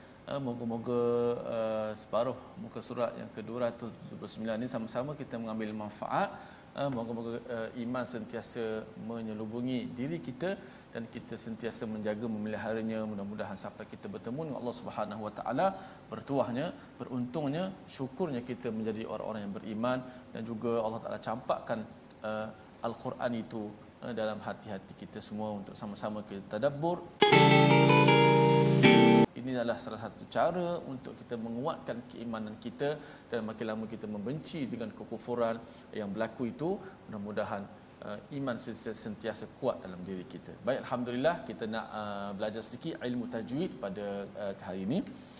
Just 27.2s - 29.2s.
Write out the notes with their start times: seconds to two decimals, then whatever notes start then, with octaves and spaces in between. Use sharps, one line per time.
27.22 G#4
27.32 C#3 E3 G3 G4 A4
27.51 G4 A4
27.70 G#4 A#4
27.89 A4 B4
28.08 G#4 A#4
28.83 C3 E3 G3 A#3 G4 A4